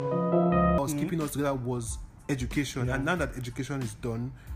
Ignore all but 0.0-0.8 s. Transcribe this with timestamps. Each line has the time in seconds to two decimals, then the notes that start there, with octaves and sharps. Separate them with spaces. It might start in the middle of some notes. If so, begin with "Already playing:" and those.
Already playing: C#3 B4
0.11 F3 D#5
0.32 F3 E5
0.52 C#2 D#5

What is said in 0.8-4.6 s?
was Mhm. keeping us together was education, Yeah. and now that education is done,